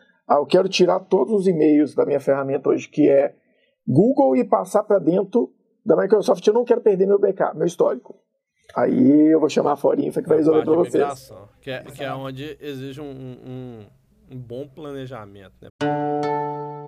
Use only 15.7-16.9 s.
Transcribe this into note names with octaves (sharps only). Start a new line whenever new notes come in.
D3
A4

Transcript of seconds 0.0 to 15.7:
Ah, eu quero tirar todos os e-mails da minha ferramenta hoje, que é Google, e passar para dentro da Microsoft. Eu não quero perder meu backup, meu histórico. Aí eu vou chamar a Forinfa que vai resolver para vocês. que é, que é onde exige um, um, um bom planejamento, né?